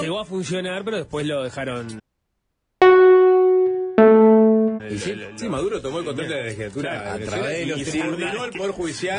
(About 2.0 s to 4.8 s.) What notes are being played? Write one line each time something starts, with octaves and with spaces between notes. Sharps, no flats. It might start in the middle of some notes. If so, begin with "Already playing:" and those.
F#4
A3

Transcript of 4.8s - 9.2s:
¿Y sí? el- el- Sí, Maduro tomó el control de la legislatura a través de los y tribunales. subordinó el Poder Judicial.